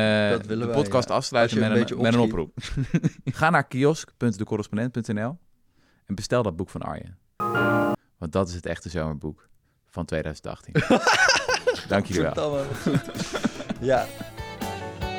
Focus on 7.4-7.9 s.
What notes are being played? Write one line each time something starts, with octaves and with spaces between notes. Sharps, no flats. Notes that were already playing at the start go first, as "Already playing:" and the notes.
Already playing: A#2 G#3 D#6
A#2 G#3 D4 F6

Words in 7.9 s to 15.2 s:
Want dat is het echte zomerboek van 2018. Dank jullie wel. Ja.